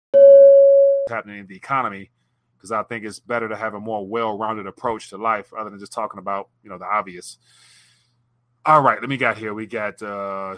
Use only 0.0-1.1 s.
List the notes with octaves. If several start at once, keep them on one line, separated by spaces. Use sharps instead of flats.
C#5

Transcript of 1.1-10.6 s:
happening in the economy because I think it's better to have a more well-rounded approach to life other than just talking about you know the obvious. All right, let me got here. We got uh